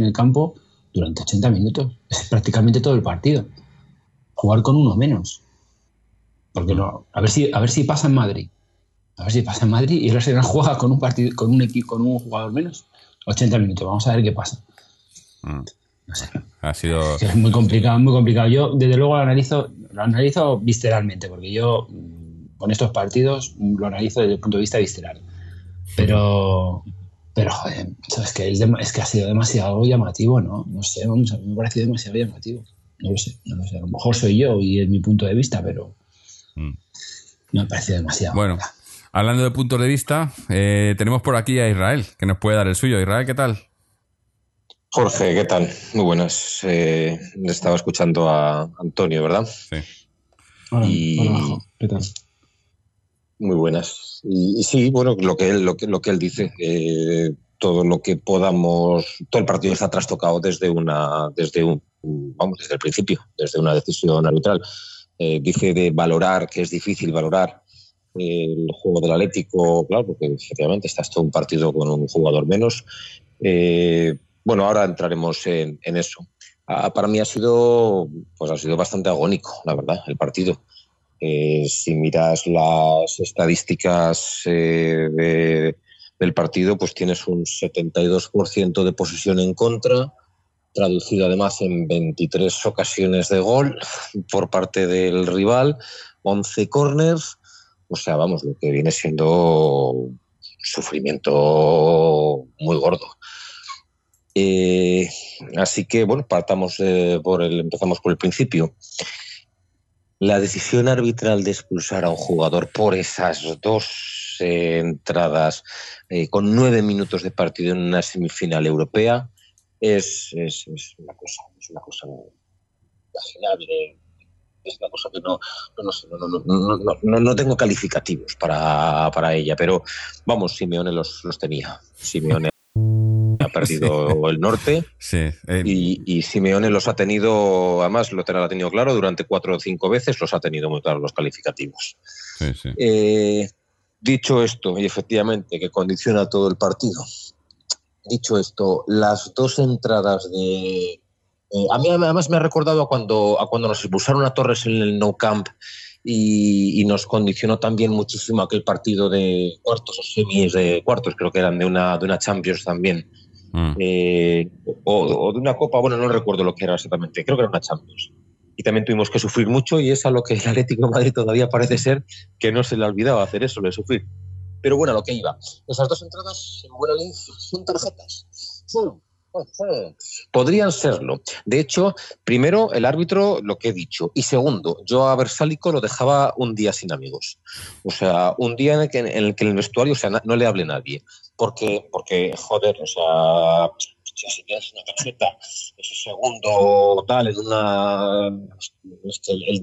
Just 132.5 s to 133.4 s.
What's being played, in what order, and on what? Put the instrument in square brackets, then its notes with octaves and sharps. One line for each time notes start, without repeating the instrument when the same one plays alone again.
[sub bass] A2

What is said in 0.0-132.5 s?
el campo durante 80 minutos. Es prácticamente todo el partido. Jugar con uno menos. Porque no, a ver si, a ver si pasa en Madrid. A ver si pasa en Madrid y el Arsenal juega con un partido, con un equipo, con un jugador menos. 80 minutos. Vamos a ver qué pasa. Mm. Ha sido. Es muy complicado, muy complicado. Yo, desde luego, lo analizo, lo analizo visceralmente, porque yo, mm, con estos partidos, mm, lo analizo desde el punto de vista visceral. Pero, pero joder, es que, es, que ha sido demasiado llamativo, ¿no? No sé, me ha parecido demasiado llamativo. No lo sé, no lo sé. A lo mejor soy yo y es mi punto de vista, pero me ha parecido demasiado. Bueno, hablando de puntos de vista, eh, tenemos por aquí a Israel, que nos puede dar el suyo. Israel, ¿qué tal? Jorge, ¿qué tal? Muy buenas. Eh, estaba escuchando a Antonio, ¿verdad? Sí. y, ¿Qué tal? Muy buenas. Y, sí, bueno, lo que él, lo que, lo que él dice, eh, todo lo que podamos, todo el partido está trastocado desde una, desde un, vamos, desde el principio, desde una decisión arbitral. Eh, dice de valorar, que es difícil valorar el juego del Atlético, claro, porque efectivamente está todo un partido con un jugador menos. Eh, bueno, ahora entraremos en, eso. Ah, para mí ha sido, pues ha sido bastante agónico, la verdad, el partido. Eh, si miras las estadísticas eh, del partido, pues tienes un 72% de posesión en contra, traducido además en 23 ocasiones de gol por parte del rival, 11 corners, o sea, vamos, lo que viene siendo sufrimiento muy gordo. Eh, así que, bueno, partamos por el, empezamos por el principio la decisión arbitral de expulsar a un jugador por esas dos eh, entradas eh, con nueve minutos de partido en una semifinal europea es, una cosa, es una cosa imaginable, es una cosa que no, no, no, tengo calificativos para, para, ella, pero vamos, Simeone los, los tenía. Simeone